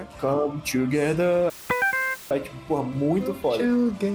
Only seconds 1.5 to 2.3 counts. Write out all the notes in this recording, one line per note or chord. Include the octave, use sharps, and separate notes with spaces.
B4
G5
C5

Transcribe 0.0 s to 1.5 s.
Come Together.